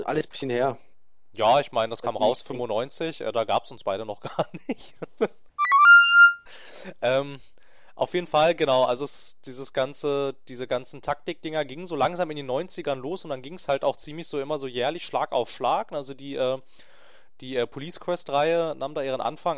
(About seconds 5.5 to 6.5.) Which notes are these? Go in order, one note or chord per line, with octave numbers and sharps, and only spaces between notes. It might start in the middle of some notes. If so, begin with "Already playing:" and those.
D6
B6
C#6
D6
F6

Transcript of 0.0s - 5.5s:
alles ein bisschen her. Ja, ich meine, das kam raus 95, äh, da gab es uns beide noch gar nicht.